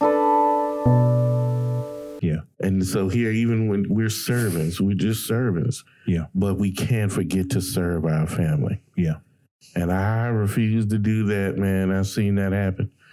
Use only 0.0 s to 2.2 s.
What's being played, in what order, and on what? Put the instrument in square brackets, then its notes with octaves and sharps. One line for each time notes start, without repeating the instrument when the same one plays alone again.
[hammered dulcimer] D4 A4 B4
[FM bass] B2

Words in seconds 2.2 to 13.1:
Yeah. And so here, even when we're servants, we're just servants. Yeah. But we can't forget to serve our family. Yeah. And I refuse to do that, man. I've seen that happen.